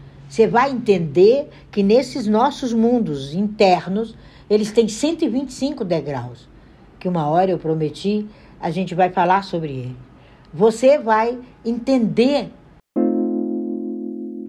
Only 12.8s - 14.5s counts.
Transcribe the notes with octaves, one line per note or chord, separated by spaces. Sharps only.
A3 C4 D#4 F4